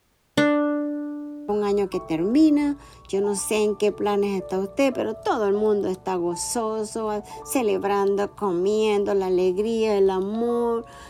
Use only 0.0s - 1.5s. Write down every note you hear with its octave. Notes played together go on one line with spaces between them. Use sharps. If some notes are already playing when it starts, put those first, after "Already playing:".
D4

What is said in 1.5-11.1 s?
un año que termina, yo no sé en qué planes está usted, pero todo el mundo está gozoso, celebrando, comiendo la alegría, el amor.